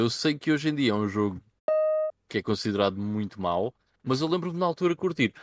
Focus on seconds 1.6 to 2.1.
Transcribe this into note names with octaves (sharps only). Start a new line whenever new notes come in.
D#5